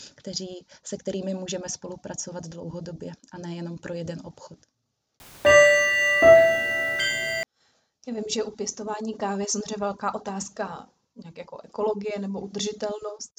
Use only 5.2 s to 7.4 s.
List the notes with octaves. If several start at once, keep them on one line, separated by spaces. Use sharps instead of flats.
D5 G6 B6 F7
E5
G6 C7 G7